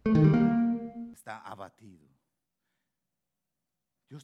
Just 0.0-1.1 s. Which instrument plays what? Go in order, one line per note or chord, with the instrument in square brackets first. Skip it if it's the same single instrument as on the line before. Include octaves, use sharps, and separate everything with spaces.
[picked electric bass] A3
D#3
G3
A#3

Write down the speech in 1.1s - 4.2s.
está abatido. Dios